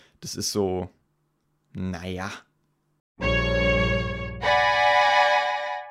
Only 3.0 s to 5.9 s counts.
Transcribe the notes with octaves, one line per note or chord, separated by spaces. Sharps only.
A#1 G2 C#5
D5 F#5 G#5 B5 A#6